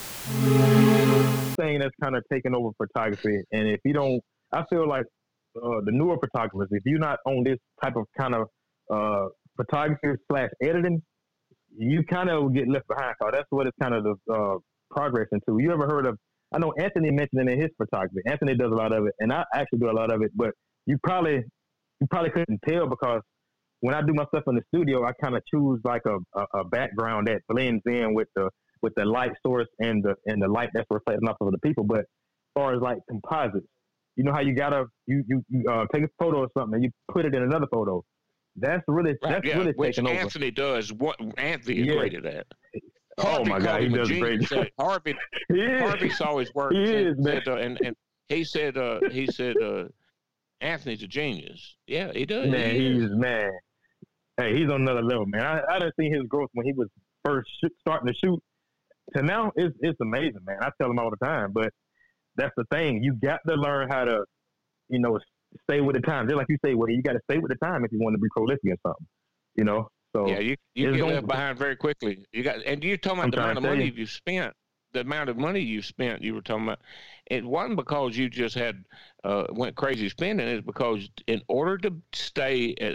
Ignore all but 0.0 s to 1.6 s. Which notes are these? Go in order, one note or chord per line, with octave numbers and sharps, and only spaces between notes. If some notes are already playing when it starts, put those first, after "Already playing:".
C3 A3 C4 G#4